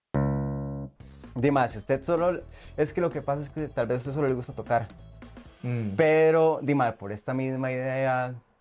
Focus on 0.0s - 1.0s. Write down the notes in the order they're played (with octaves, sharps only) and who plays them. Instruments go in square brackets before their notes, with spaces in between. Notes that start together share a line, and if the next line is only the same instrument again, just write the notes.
[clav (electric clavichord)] C#2